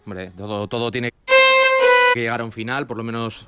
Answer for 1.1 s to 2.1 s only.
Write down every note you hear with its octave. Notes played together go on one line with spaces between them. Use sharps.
C5
B4